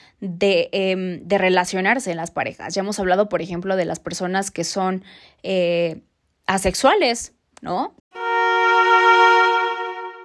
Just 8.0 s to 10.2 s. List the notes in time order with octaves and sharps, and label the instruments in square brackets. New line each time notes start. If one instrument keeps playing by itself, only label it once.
[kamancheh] F#4 A#4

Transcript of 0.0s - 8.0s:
Em, de, relacionarse en las parejas. Ya hemos hablado, por ejemplo, de las personas que son eh, asexuales, ¿no?